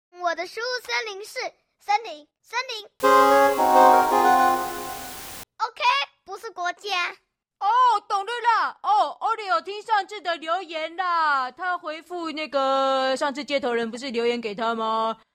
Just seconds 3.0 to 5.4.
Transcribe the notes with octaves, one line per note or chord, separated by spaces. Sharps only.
C#4 G#4 C5
C#5
C4 D#4 F#4
C5
A#4
C4 F4 G#4
F#5
F#5